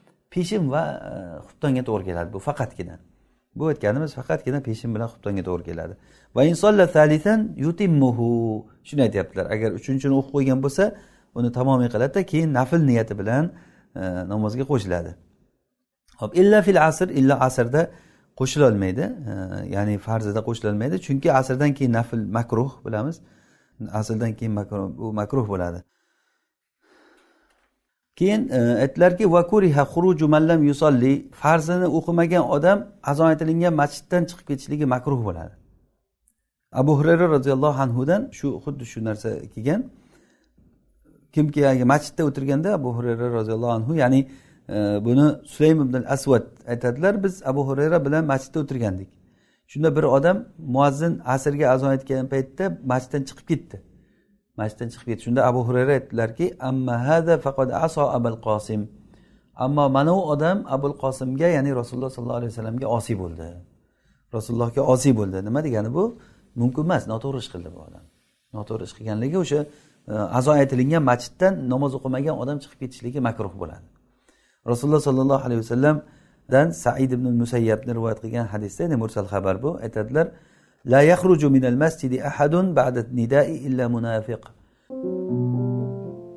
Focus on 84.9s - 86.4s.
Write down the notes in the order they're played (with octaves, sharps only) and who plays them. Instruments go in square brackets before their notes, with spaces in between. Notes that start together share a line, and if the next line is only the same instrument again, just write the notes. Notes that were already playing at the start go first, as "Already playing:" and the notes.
Already playing: [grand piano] C4
F#3
B2
G3
A3
F3